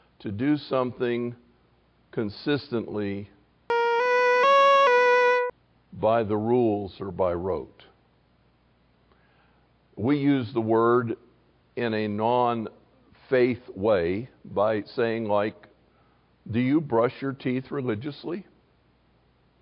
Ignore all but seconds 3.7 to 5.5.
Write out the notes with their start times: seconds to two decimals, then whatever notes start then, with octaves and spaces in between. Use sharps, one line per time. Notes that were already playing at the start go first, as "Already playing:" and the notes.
Already playing: A#4
4.00 B4
4.44 C#5
4.87 B4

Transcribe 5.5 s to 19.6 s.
by the rules or by rote. We use the word in a non faith way by saying, like, do you brush your teeth religiously?